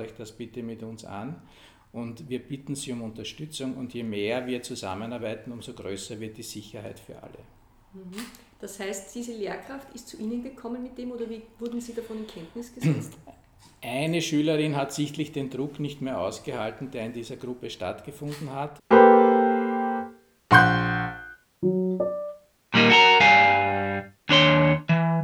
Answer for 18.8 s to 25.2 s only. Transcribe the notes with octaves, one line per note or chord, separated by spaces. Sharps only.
A#3 G4 A4 B4 C5 G5
A#1 F#5 C6 F#6 G6
F#3
D5
A#2 G3 A#3 D#4
F#4 A4 A#4
G2 G3 F5 G#5
D#2 D4 C#5 C6
E3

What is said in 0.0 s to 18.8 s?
euch das bitte mit uns an. Und wir bitten Sie um Unterstützung und je mehr wir zusammenarbeiten, umso größer wird die Sicherheit für alle. Mhm. Das heißt, diese Lehrkraft ist zu Ihnen gekommen mit dem oder wie wurden Sie davon in Kenntnis gesetzt? Eine Schülerin hat sichtlich den Druck nicht mehr ausgehalten, der in dieser Gruppe stattgefunden hat